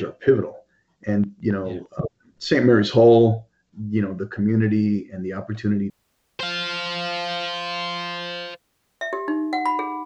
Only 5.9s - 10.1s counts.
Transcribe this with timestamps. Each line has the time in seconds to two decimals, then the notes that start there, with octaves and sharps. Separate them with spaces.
6.40 C5 F5
9.01 E5
9.13 G4
9.28 D#4
9.53 F#5
9.66 B5
9.79 G#4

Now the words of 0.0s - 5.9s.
are pivotal. And, you know, yeah. uh, St. Mary's Hall, you know, the community and the opportunity